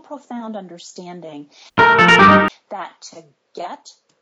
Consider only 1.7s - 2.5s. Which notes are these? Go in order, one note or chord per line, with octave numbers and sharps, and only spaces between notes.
A3 A#4
F3 A4
A#4
G2 G4
D#4